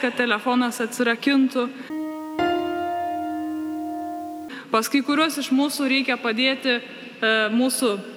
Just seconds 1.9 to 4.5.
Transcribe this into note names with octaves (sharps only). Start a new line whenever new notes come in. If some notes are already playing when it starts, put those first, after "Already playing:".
Already playing: D#4
F4 F5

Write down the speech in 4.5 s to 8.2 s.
pas kai kuriuos iš mūsų reikia padėti mūsų